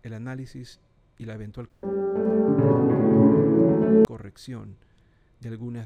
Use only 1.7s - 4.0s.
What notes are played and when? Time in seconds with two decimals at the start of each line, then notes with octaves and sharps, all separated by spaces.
1.83 G3
2.15 A3
2.25 G3
2.48 D3
2.58 C#3
2.68 B2
2.90 A2
3.11 C#3
3.22 D3
3.32 E3
3.54 F#3
3.68 A3
3.82 A3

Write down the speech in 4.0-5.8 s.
corrección de algunas